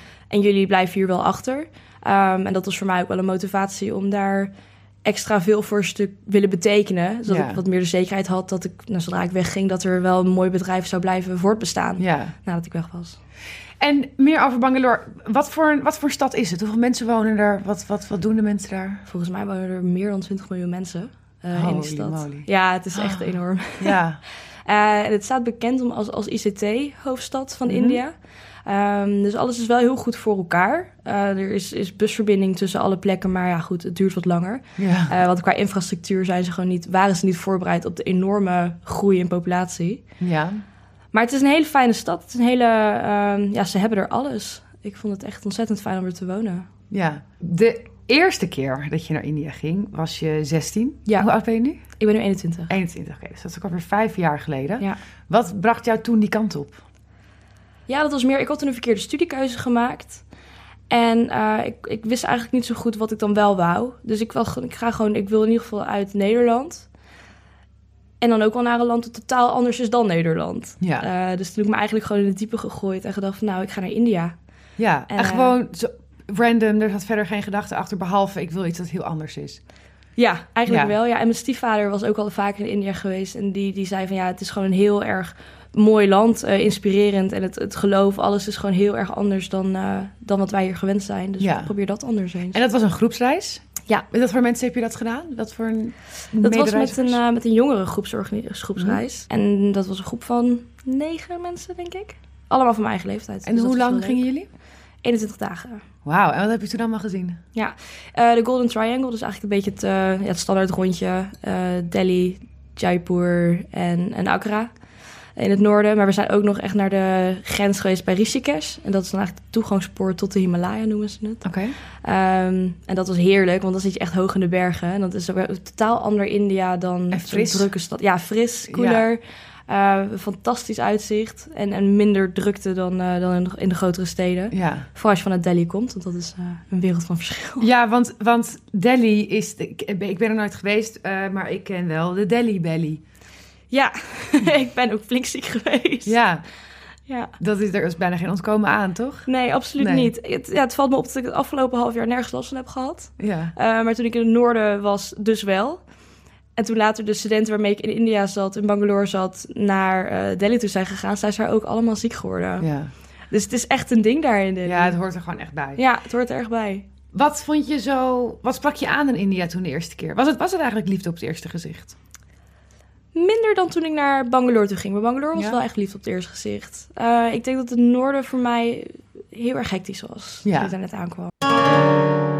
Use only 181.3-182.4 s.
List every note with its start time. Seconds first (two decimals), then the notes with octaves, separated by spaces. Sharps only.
181.42 C#4
181.49 A#3
181.57 C#3
181.65 D3
181.73 F#3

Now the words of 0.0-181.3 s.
En jullie blijven hier wel achter. Ehm, en dat was voor mij ook wel een motivatie om daar extra veel voor ze te willen betekenen. Zodat Ja. ik wat meer de zekerheid had dat ik, nou, zodra ik wegging... dat er wel een mooi bedrijf zou blijven voortbestaan Ja. nadat ik weg was. En meer over Bangalore. Wat voor, een- wat voor stad is het? Hoeveel mensen wonen er? Wat, wat, wat doen de mensen daar? Volgens mij wonen er meer dan 20 miljoen mensen eh, in die stad. moly. Ja, het is echt Ah. enorm. Ja. Eh, en het staat bekend om als, als ICT-hoofdstad van Mhm. India. Ehm, dus alles is wel heel goed voor elkaar. Eh, er is, is busverbinding tussen alle plekken, maar ja, goed, het duurt wat langer. ja. Eh, want qua infrastructuur zijn ze gewoon niet, waren ze niet voorbereid op de enorme groei in populatie. ja. Maar het is een hele fijne stad. Het is een hele, ehm, ja, ze hebben er alles. Ik vond het echt ontzettend fijn om er te wonen. Ja. De eerste keer dat je naar India ging, was je 16. Ja. Hoe oud ben je nu? Ik ben nu 21. 21. Oké, dus dat is ook alweer vijf jaar geleden. Ja. Wat bracht jou toen die kant op? Ja, dat was meer. Ik had toen een verkeerde studiekeuze gemaakt. En eh, ik, ik wist eigenlijk niet zo goed wat ik dan wel wou. Dus ik, wil, ik ga gewoon, ik wil in ieder geval uit Nederland. En dan ook wel naar een land dat totaal anders is dan Nederland. Ja. Eh, dus toen heb ik me eigenlijk gewoon in het diepe gegooid en gedacht van nou, ik ga naar India. Ja, en, En, eh, gewoon zo random, er zat verder geen gedachte achter, behalve ik wil iets dat heel anders is. Ja, eigenlijk Ja. wel. Ja. En mijn stiefvader was ook al vaker in India geweest. En die, die zei van ja, het is gewoon een heel erg mooi land, eh, inspirerend. En het, het geloof, alles is gewoon heel erg anders dan, eh, dan wat wij hier gewend zijn. Dus Ja. probeer dat anders eens. En dat was een groepsreis? Ja. Met wat voor mensen heb je dat gedaan? Wat voor een Dat was met een, eh, met een jongere groepsreis. En dat was een groep van negen mensen, denk ik. Allemaal van mijn eigen leeftijd. En Dus dat hoe lang gingen leuk. jullie? 21 dagen. Wauw, en wat heb je toen allemaal gezien? Ja, de Golden Triangle, dus eigenlijk een beetje het, ja, het standaard rondje. Delhi, Jaipur en, en Agra in het noorden. Maar we zijn ook nog echt naar de grens geweest bij Rishikesh. En dat is dan eigenlijk de toegangspoort tot de Himalaya, noemen ze het. Oké. Ehm, en dat was heerlijk, want dan zit je echt hoog in de bergen. En dat is ook een totaal ander India dan En zo'n fris. drukke stad. Ja, fris, koeler. eh, fantastisch uitzicht. En, en minder drukte dan, eh, dan in, de, in de grotere steden. Ja. Vooral als je vanuit Delhi komt, want dat is eh, een wereld van verschil. Ja, want, want Delhi is... de- ik, ik ben er nooit geweest, eh, maar ik ken wel de Delhi Belly. Ja, ik ben ook flink ziek geweest. Ja, Ja. dat is, er is bijna geen ontkomen aan, toch? Nee, absoluut Nee. niet. Het, ja, het valt me op dat ik het afgelopen half jaar nergens last van heb gehad. Ja. Eh, maar toen ik in het noorden was, dus wel. En toen later de studenten waarmee ik in India zat, in Bangalore zat, naar eh, Delhi toe zijn gegaan, zijn ze daar ook allemaal ziek geworden. Ja. Dus het is echt een ding daar in Delhi. ja, het hoort er gewoon echt bij. Ja, het hoort er erg bij. Wat vond je zo... Wat sprak je aan in India toen de eerste keer? Was het, was het eigenlijk liefde op het eerste gezicht? Minder dan toen ik naar Bangalore toe ging. Maar Bangalore was Ja? wel echt lief op het eerste gezicht. Eh, ik denk dat het noorden voor mij heel erg hectisch was. Ja. Toen ik daar net aankwam.